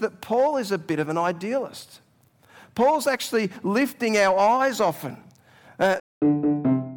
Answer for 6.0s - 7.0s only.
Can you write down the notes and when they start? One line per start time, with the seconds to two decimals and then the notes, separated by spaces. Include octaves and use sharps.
6.22 D3
6.43 D3
6.65 C3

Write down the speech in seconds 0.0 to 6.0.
that Paul is a bit of an idealist. Paul's actually lifting our eyes often, uh,